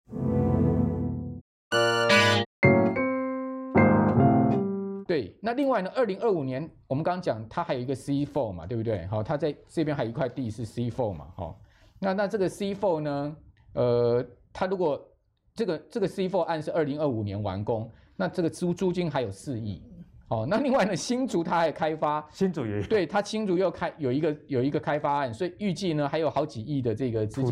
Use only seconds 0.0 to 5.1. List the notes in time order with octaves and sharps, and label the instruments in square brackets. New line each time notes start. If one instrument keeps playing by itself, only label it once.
[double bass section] C#2 F#2 C3 E3 A3 B3
[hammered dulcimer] A#2 A#3 [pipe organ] D5 F6 [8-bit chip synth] F#6
[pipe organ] G#2 [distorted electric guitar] G#3 [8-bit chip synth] D5 B5 F#6
[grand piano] A2 F#3 A#3 C#4 C7
C4 C#7
D#1 G#2 A#3 C5 C7
D1 A2 C3 F5
G3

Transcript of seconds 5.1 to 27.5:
对，那另外呢，二零二五年我们刚刚讲它还有一个 C4 嘛，对不对？好，它在这边还有一块地是 C4 嘛，好，那那这个 C4 呢，呃，它如果 这个这个 C4 案是二零二五年完工，那这个租租金还有四亿。哦，那另外呢，新竹它还开发，新竹也有，对，它新竹又开有一个有一个开发案，所以预计呢还有好几亿的这个资金。